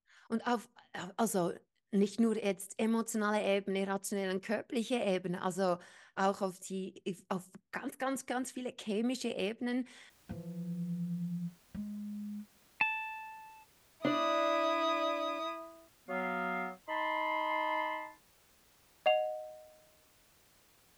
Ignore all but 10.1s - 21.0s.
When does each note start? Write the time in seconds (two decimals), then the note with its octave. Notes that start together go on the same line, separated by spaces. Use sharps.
10.29 E3 F3
11.75 G#3
12.81 A5
14.05 D4 E4 D5 D#6
16.09 F#3 B3 F5
16.89 D#4 A5 B5 C6
19.06 D#5 F#5 F7